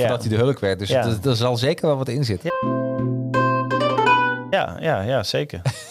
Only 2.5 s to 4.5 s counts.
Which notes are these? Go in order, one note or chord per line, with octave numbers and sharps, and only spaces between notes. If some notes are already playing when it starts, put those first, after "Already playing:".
Already playing: C5
B2 A3 C4 E4
B2 A3 C4 E4
B2 A3 C4 E4 C5
B3 D4 G4 C5
D5
C5
A4
B3 D4 G4 B4